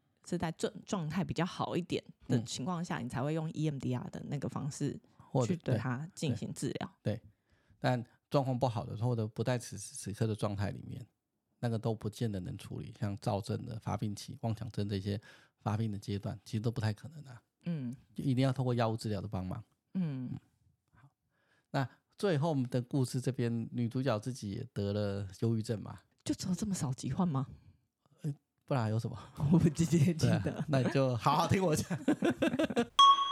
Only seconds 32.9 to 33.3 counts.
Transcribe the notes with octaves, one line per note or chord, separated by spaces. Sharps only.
C#6